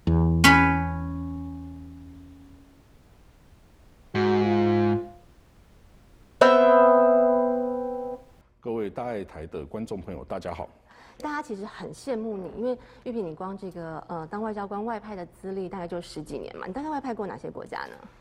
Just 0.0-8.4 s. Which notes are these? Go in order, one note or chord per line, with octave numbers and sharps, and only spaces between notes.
E2
C#4 B4 C#5
G#2 F#4
F4
B3 C4 E5 G5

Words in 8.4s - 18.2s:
各位大爱台的观众朋友大家好。大家其实很羡慕你，因为玉平你光这个呃当外交官外派的资历大概就十几年嘛，你大概外派过哪些国家呢？